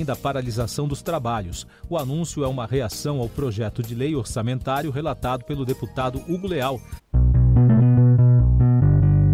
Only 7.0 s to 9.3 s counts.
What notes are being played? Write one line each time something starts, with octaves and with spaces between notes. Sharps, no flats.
B1
B1
B2 B3
A3
B2 B3
B2
B2
B1
B2
G1 D3
D3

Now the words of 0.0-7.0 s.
da paralisação dos trabalhos. O anúncio é uma reação ao projeto de lei orçamentário relatado pelo deputado Hugo Leal,